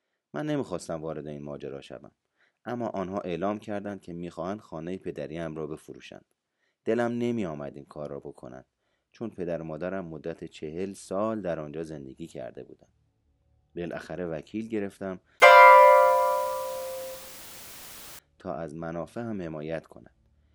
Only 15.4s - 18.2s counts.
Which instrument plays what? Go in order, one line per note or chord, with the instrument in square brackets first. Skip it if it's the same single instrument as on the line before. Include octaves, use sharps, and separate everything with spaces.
[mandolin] C5 D5 F5 B5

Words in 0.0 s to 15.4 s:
من نمی‌خواستم وارد این ماجرا شوم. اما آنها اعلام کردند که می‌خواهند خانه پدریم را بفروشند. دلم نمی آمد این کار را بکنند. چون پدر و مادرم مدت چهل سال در آنجا زندگی کرده بودند. بالاخره وکیل گرفتم